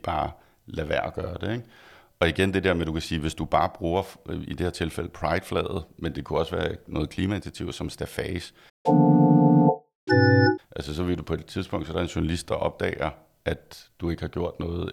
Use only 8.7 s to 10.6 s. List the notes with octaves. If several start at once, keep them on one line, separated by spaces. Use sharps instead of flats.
D3 D#3 F3 A#3 B3 D4
G#2 B2 C#4 B4 A6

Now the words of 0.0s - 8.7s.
bare lade være at gøre det. Ikke? Og igen det der med, at du kan sige, hvis du bare bruger, øh, i det her tilfælde, Pride-flaget, men det kunne også være noget klimainitiativ som Stafage,